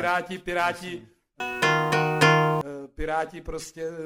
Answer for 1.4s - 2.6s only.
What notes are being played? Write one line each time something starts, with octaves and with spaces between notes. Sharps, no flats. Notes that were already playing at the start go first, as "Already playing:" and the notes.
Already playing: B3 F#4
D#3 F4
D#3 F#4
D#3 F4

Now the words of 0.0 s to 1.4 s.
Piráti, piráti,